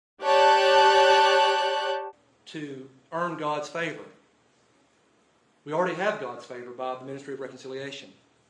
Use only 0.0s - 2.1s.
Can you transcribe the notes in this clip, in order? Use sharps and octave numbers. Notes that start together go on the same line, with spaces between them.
G4 C#5 D5 A5 F#6 G6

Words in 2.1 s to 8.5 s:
to earn God's favor. We already have God's favor by the ministry of reconciliation.